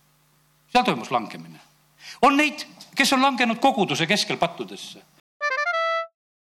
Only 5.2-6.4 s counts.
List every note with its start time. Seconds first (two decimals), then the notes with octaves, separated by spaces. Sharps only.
5.42 D5
5.50 C5
5.57 D5
5.65 F5
5.72 E5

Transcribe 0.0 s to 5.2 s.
Seal toimus langemine. on neid, kes on langenud koguduse keskel pattudesse.